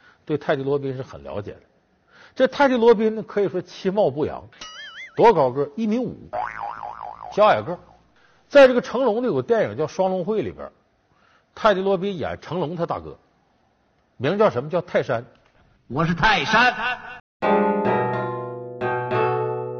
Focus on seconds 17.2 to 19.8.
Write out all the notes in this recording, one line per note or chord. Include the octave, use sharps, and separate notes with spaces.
F3 G3 G#3 D4
B2 E4 A#4 D#5
F4
B2 G5
B2 F#4 A4